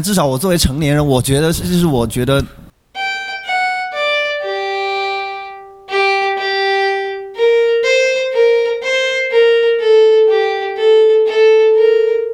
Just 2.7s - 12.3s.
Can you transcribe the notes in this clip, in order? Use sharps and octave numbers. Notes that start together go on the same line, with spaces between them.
G5
F#5
D5
G4
G4
G4
A#4
C5
A#4
C5
A#4
A4
G4
A4
A4
A#4